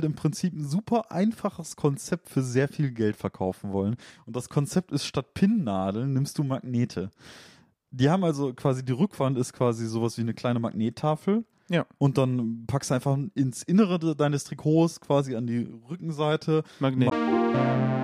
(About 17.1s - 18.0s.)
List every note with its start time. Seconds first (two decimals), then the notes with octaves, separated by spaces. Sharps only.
17.11 A#3 D#4
17.27 G4
17.32 F4
17.53 C3 D4
17.75 A3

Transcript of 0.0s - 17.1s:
im Prinzip ein super einfaches Konzept für sehr viel Geld verkaufen wollen. Und das Konzept ist statt Pinnnadeln nimmst du Magnete. Die haben also quasi, die Rückwand ist quasi sowas wie eine kleine Magnettafel. Ja. Und dann packst du einfach ins Innere de- deines Trikots quasi an die Rückenseite Magnete.